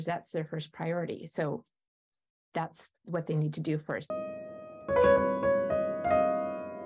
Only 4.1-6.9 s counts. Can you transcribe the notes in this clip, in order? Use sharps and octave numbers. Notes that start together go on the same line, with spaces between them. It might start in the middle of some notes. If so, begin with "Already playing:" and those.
Already playing: D#5
C#5
B4
C#5
C#5
C#5
D#5
F5
D#5